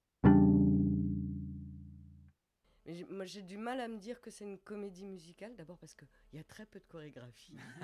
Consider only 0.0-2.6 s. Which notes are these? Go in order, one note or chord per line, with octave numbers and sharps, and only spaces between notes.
E2 C#3 G3 D4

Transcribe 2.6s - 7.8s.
Mais j'ai- moi, j'ai du mal à me dire que c'est une comédie musicale, d'abord parce qu'il y a très peu de chorégraphie.